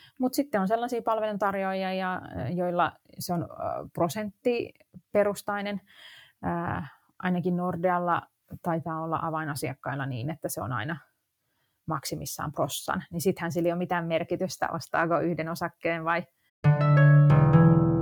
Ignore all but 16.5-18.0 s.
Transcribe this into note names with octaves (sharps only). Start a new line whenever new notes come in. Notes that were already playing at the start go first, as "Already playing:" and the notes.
D3
E5
C#5
E1
E3